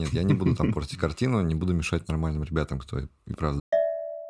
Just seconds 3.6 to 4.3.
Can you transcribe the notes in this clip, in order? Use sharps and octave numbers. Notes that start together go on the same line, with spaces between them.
D5 E5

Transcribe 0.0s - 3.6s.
Нет, я не буду там портить картину, не буду мешать нормальным ребятам, кто и, правда